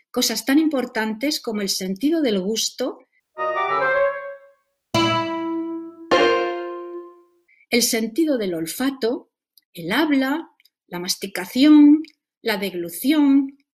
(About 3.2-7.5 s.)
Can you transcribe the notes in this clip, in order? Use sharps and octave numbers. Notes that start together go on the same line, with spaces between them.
A#2 F#4 D#5 A#5 D#6
G4 E5 F#5 A#5 D6
F#2 D3 G4 G#5 B5 E6
C5
C#5
E4
F4 A#4 C5